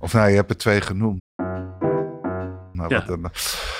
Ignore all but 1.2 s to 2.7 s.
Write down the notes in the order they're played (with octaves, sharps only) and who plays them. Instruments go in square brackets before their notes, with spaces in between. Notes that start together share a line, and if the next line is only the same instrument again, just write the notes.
[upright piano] F#2
D#3 G3 B3 E4
F#2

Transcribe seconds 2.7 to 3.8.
Maar Ja. wat dan?